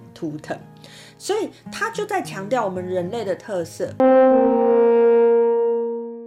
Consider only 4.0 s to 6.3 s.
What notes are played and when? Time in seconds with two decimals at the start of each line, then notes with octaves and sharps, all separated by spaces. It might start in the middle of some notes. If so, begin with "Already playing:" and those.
Already playing: C4
4.33 A#3